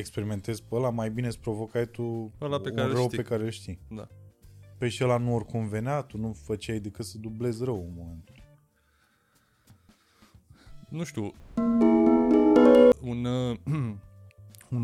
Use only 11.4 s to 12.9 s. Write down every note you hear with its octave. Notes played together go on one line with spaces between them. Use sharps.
A#3
E4 G#4
B3
D#4 G#4
B3 B4
C#5
B4